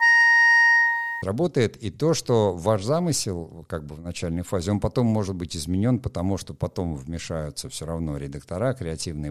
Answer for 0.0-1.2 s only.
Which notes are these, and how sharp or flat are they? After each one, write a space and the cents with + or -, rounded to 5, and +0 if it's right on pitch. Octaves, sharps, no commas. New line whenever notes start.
A#5 +0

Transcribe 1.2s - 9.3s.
работает, и то, что ваш замысел, как бы в начальной фазе, он потом может быть изменен, потому что потом вмешаются все равно редактора, креативные